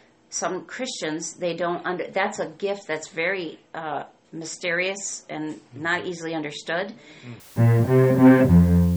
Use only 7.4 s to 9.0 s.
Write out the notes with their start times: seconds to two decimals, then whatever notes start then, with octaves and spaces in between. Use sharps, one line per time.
7.57 A#2
7.88 C3
8.18 C3
8.49 F2